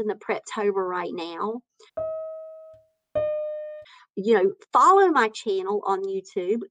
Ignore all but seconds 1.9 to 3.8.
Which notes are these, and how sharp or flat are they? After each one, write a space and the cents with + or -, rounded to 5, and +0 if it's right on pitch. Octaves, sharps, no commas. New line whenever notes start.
D#5 +40
D#5 -45